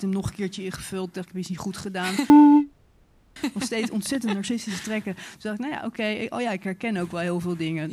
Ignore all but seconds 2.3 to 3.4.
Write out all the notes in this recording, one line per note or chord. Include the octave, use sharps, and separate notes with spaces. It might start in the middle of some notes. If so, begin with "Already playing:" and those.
Already playing: D4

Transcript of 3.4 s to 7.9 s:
Nog steeds ontzettend narcistische trekken. Toen dacht ik, nou ja, oké. oh ja, ik herken ook wel heel veel dingen.